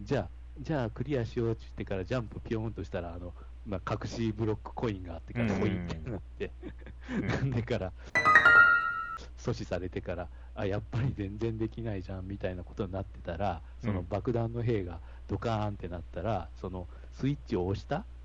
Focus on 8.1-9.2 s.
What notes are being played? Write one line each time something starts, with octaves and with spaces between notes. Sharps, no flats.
B6
D#6
A#6
F6
E6